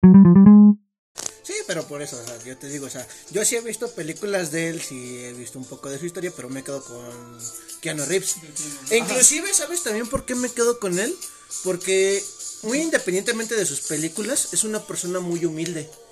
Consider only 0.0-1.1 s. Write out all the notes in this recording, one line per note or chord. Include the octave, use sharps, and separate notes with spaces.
F#3
G3
F3
G3
G#3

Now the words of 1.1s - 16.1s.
Sí, pero por eso, o sea, yo te digo, o sea, yo sí he visto películas de él, sí he visto un poco de su historia, pero me quedo con Keanu Reeves. E inclusive, ¿sabes también por qué me quedo con él? Porque muy independientemente de sus películas, es una persona muy humilde.